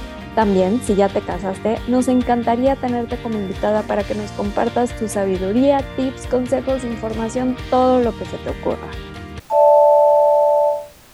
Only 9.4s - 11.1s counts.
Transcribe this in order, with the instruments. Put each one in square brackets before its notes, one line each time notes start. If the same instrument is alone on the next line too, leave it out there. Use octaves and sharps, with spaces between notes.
[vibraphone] D5 E5 A5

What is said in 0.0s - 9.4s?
También, si ya te casaste, nos encantaría tenerte como invitada para que nos compartas tu sabiduría, tips, consejos, información, todo lo que se te ocurra.